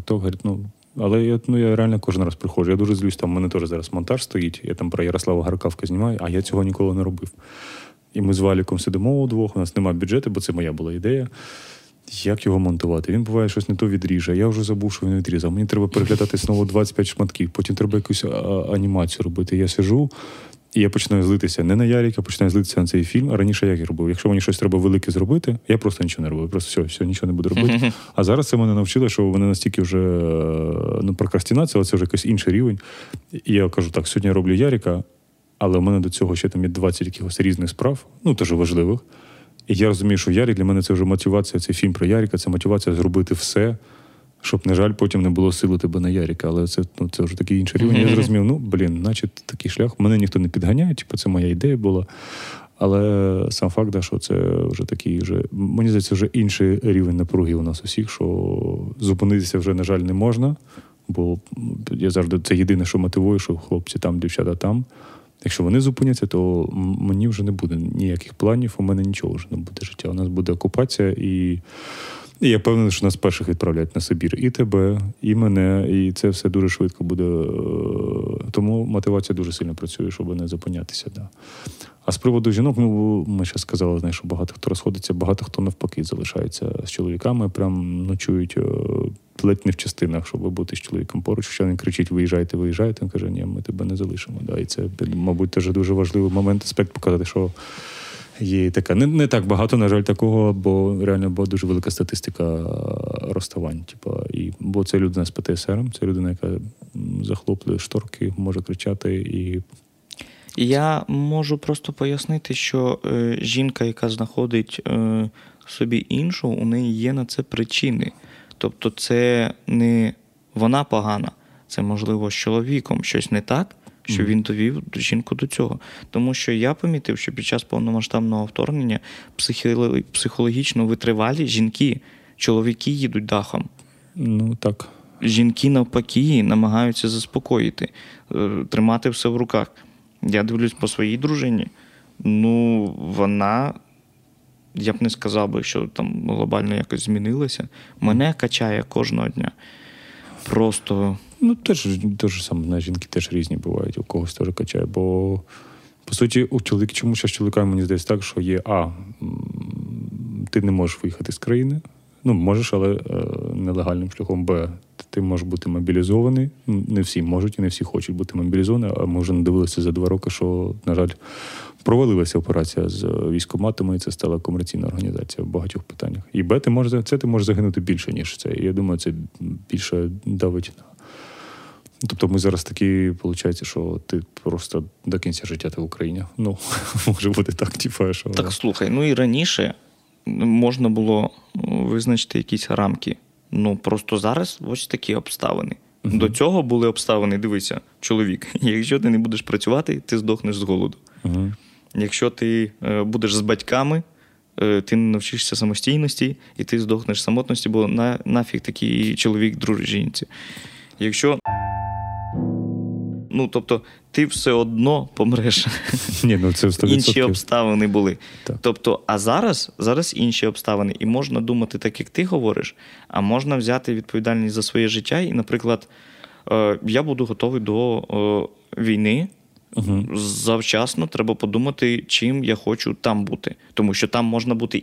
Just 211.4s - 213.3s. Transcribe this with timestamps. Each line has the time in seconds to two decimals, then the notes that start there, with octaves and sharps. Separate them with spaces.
211.45 G#1 D#2 G#2 F5 G5 A5
212.33 A2 D#3 F#3 B3